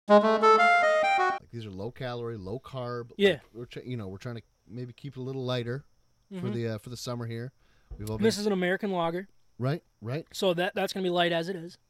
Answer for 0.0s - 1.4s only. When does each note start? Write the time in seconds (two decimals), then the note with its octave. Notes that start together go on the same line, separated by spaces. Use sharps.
0.09 G#3
0.23 A3
0.42 A4
0.59 F5
0.83 D#5
1.03 G5
1.18 F#4